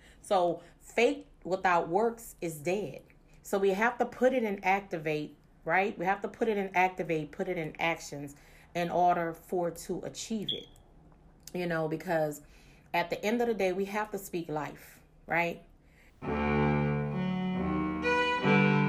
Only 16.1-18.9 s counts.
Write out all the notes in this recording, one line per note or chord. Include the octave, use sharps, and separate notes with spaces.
D2 D3
F#3
D#2
B4
D3 G3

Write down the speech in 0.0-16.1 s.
So, faith without works is dead. So, we have to put it in activate, right? We have to put it in activate, put it in actions in order for to achieve it. You know, because at the end of the day, we have to speak life, right?